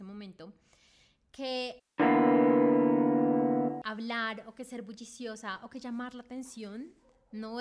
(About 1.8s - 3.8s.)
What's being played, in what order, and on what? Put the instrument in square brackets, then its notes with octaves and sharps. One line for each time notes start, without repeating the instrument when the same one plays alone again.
[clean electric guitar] D3 E3 A#3 B3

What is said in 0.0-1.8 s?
momento, que